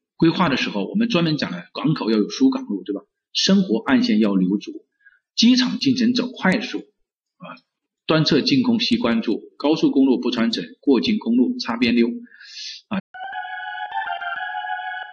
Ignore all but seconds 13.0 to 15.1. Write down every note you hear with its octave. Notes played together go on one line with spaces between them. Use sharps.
F#5
G5
F#5 G#5
G5 A5
F5 G5
F5 G5
F#5 G#5